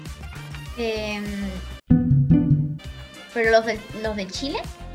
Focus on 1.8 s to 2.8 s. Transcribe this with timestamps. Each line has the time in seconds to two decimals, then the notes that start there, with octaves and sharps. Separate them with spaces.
1.90 E3 B3 D4
2.10 C#3
2.30 E3 B3 D4
2.50 D3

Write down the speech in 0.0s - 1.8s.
Em,